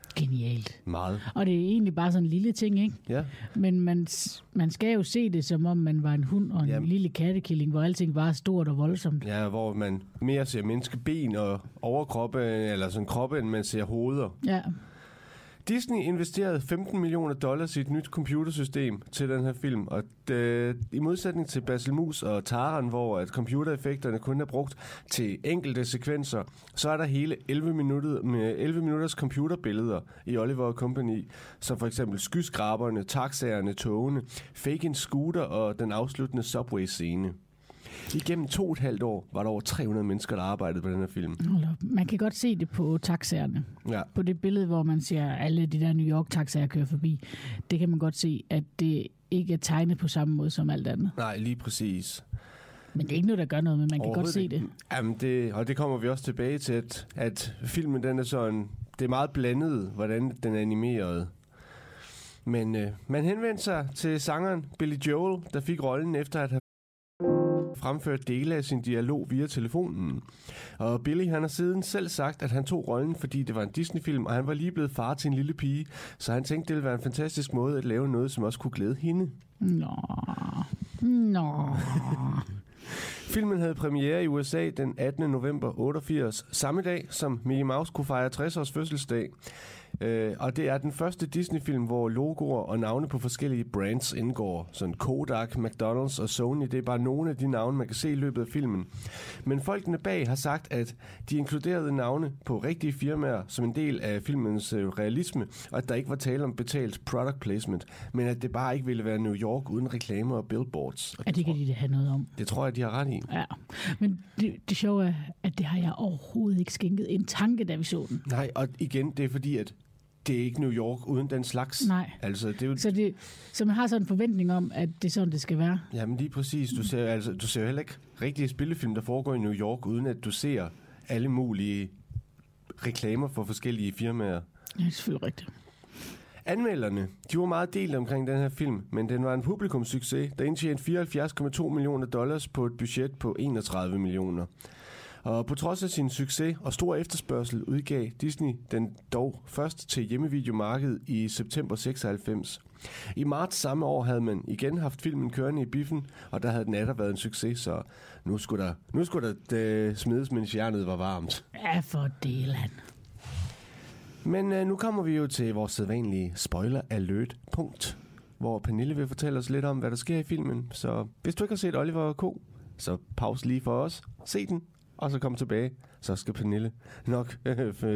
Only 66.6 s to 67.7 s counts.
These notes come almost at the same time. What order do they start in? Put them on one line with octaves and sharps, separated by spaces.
F3 C4 D#3